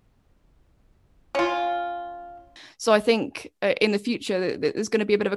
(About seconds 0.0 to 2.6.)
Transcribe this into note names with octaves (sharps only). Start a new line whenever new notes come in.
C#4 F4